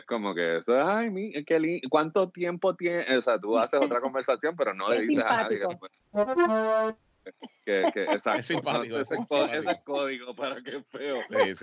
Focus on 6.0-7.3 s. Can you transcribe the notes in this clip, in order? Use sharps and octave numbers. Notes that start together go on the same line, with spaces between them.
G#3
C4
F4
A3